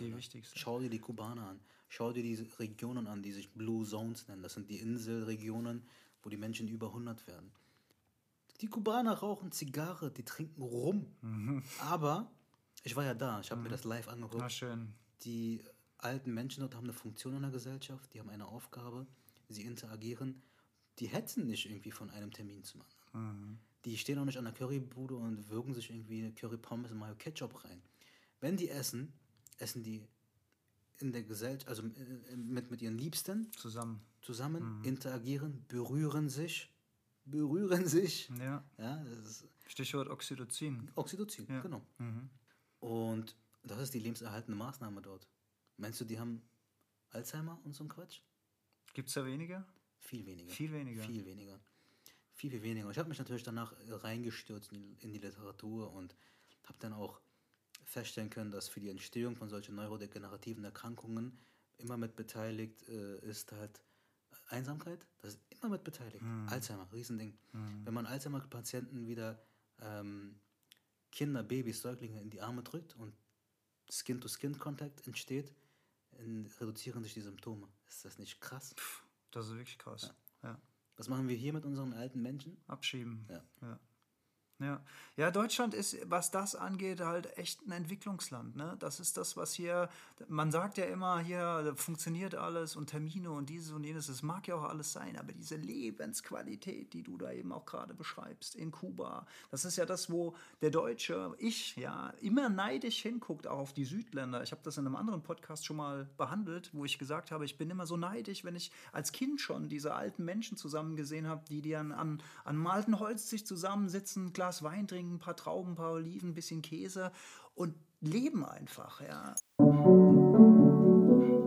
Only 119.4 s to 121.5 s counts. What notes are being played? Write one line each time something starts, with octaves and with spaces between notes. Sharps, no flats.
D3
F#3
D3
A3
D3
F#3
B3